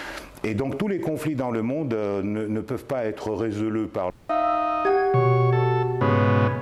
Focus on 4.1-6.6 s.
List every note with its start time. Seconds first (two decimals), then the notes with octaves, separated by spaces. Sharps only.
4.29 D#4 E5 F5 E6
4.85 G4 F#5 G#6
5.14 B2 C#5
5.53 A4
6.01 G#2 C#3 B3